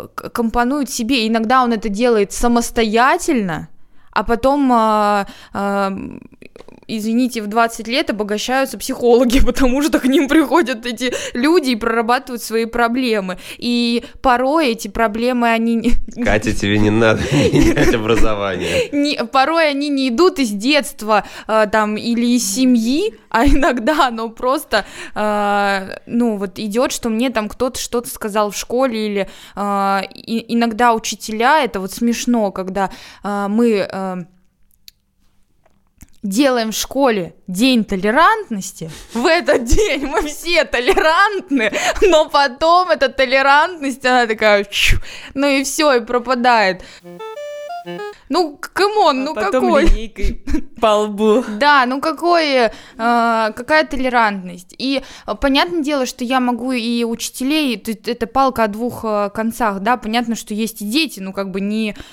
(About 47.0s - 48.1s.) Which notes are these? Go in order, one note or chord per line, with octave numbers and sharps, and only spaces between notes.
F3
A4
D5
F5
F3
G#4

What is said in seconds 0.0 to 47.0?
компонует себе. Иногда он это делает самостоятельно, а потом, э, э, извините, в 20 лет обогащаются психологи, потому что к ним приходят эти люди и прорабатывают свои проблемы. И порой эти проблемы, они... Катя, тебе не надо менять образование. не, порой они не идут из детства э, там или из семьи, а иногда оно просто, э, ну вот идет, что мне там кто-то что-то сказал в школе или э, и- иногда учителя, это вот смешно, когда э, мы э, делаем в школе день толерантности, в этот день мы все толерантны, но потом эта толерантность, она такая, ну и все, и пропадает.